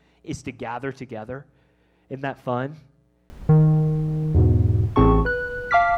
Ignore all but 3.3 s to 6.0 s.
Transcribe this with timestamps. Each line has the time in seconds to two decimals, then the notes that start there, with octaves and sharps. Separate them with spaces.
3.49 D#3
4.34 E2 G#2 B2
4.96 A1 A2 C4 G#4 A5 C#6
5.25 B4 F#6
5.71 F5 A5 D6 F6 B6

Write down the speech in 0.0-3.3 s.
is to gather together? Isn't that fun?